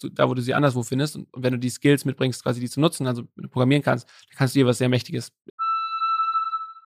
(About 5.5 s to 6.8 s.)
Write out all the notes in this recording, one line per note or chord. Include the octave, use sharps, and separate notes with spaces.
E6